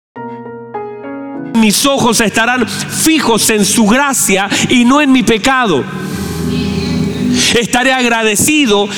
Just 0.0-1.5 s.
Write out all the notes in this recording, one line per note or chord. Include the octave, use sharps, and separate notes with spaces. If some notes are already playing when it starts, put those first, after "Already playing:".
B2 A#3 A#4 A#5
A#4 A#5
G#4 G#5
C#4 C#5
C#3 E3 B3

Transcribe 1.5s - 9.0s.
mis ojos estarán fijos en su gracia y no en mi pecado. Estaré agradecido